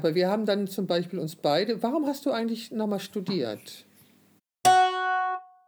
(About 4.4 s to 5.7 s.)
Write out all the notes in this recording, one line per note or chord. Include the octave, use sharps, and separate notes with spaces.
F#4